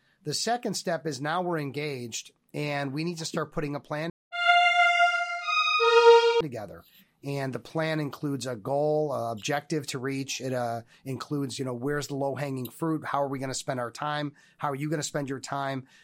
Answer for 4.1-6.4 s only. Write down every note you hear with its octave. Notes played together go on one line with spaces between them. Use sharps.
F5
D#6
A#4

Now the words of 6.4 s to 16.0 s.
together and the plan includes a goal, a objective to reach. It uh, includes, you know, where's the low hanging fruit? How are we going to spend our time? How are you going to spend your time?